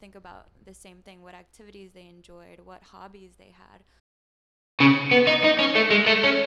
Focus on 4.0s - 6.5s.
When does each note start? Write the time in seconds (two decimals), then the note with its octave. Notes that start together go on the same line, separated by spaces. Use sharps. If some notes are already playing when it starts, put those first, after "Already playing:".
4.80 C#3
5.11 B3
5.27 D#4
5.44 D#4
5.59 C#4
5.75 A3
5.91 G#3
6.06 A3
6.23 C#4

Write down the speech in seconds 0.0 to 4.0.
think about the same thing what activities they enjoyed what hobbies they had.